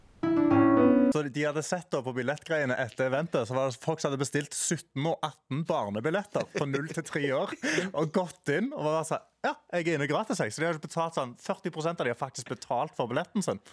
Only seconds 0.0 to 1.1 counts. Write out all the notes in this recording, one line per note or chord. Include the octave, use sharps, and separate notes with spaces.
E4
D4
A2 C#4
B3